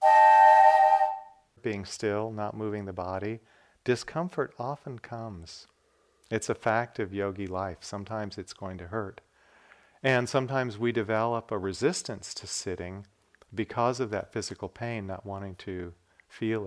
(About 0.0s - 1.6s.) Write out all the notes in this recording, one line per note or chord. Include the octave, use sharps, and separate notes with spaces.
D#5 G5 A5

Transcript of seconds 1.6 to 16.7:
being still, not moving the body, discomfort often comes. It's a fact of yogi life. Sometimes it's going to hurt. And sometimes we develop a resistance to sitting because of that physical pain, not wanting to feel